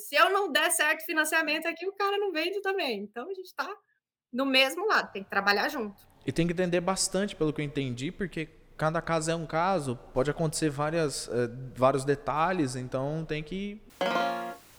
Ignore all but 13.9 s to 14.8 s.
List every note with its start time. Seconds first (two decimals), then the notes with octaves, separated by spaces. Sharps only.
14.01 F#3
14.06 A#3
14.11 F3
14.15 F4
14.20 C#4